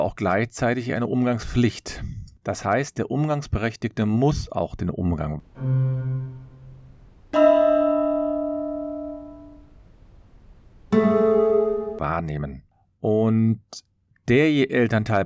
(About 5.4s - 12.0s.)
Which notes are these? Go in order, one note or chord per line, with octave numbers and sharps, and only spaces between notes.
C3
D4 D#5 E5 B5 E6
A3 G#4